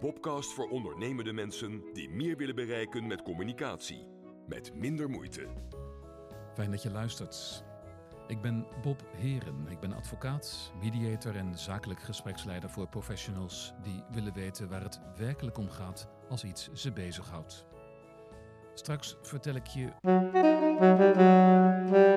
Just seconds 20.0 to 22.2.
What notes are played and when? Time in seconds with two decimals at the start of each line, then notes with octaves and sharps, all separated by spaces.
20.06 F#3
20.35 F#4
20.43 D#4
20.61 D#4
20.80 F#3
20.99 G3
21.17 F#3
21.91 G3